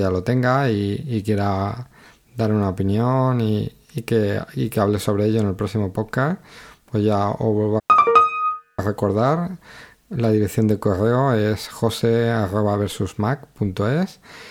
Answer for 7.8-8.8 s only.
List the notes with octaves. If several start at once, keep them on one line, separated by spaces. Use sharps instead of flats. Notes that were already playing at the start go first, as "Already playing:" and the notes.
D#6
D6
A#4
D#6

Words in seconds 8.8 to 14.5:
a recordar. La dirección de correo es jose.versusmac.es